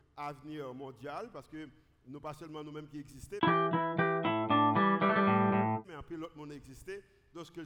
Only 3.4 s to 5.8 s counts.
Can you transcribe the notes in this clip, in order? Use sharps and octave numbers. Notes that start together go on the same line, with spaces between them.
E4
E3 G4
E3 E4
E3 G4
A2 E4
A2 D4
E3 G3
E3 G3
A3
G3
A2
A2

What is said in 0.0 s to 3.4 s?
avenir mondial parce que nous pas seulement nous-mêmes qui existons